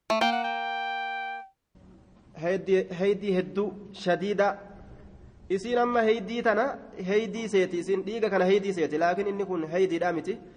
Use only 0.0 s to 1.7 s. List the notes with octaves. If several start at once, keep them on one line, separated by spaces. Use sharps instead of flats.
A3
A#3 G5
F#5
G5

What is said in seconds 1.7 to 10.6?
haydii hedduu shadiida isiin amma haydii tana haydii seeti isin dhiiga kana haydii seeti laakiin inni kun haydiidha miti